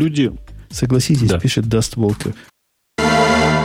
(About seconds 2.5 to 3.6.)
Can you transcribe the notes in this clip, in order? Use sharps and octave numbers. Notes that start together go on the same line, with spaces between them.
D#2 A3 F5 B5 C7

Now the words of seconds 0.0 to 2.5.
люди... Согласитесь, да. пишет Dust Walker.